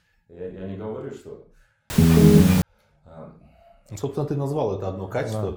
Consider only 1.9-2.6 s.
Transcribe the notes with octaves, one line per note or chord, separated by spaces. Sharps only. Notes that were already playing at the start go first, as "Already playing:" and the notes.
E2
D#3 G#3
F#2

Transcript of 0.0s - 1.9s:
я, я не говорю, что